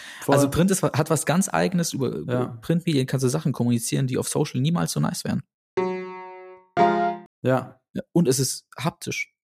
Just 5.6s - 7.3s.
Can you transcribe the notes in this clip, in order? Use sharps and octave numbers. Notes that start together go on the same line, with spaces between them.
F#3
F3 G#3 F4 F5 A#5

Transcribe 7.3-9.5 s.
Ja. Und es ist haptisch.